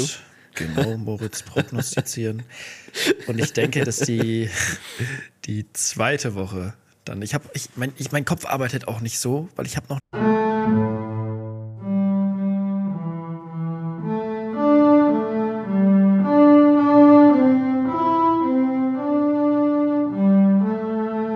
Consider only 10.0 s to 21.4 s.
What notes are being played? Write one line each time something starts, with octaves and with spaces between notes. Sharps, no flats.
A3
A2
G3
G3
E3
E3
A3
D4
A3
G3
D4
D4
C4
E4
C4
D4
G3
A3